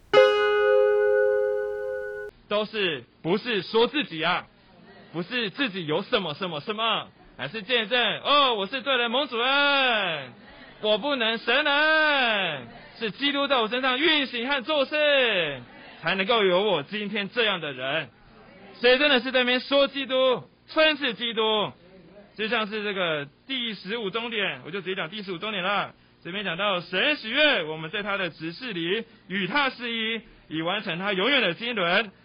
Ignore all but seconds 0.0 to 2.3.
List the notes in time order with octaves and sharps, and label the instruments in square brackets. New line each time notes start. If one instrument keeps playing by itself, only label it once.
[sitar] G#4 [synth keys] C5 F#6